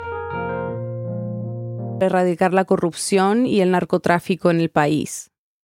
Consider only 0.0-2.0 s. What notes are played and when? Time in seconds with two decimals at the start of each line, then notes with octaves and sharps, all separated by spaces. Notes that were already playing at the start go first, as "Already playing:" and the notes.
Already playing: F2 A#4
0.12 G#4
0.30 C3 F3 A#3 A#4
0.49 C5
0.68 A#2
1.05 F3 G#3
1.40 A#2
1.78 G3 A#3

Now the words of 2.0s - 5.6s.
erradicar la corrupción y el narcotráfico en el país.